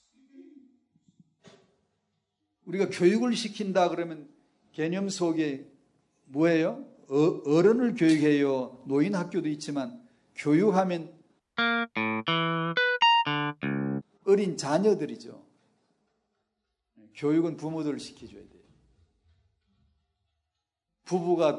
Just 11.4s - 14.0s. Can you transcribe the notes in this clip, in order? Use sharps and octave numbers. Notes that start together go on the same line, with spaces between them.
A#3
A2
E3
B4
A#5
D3
C#2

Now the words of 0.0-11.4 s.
우리가 교육을 시킨다 그러면 개념 속에 뭐예요? 어, 른을 교육해요. 노인 학교도 있지만 교육하면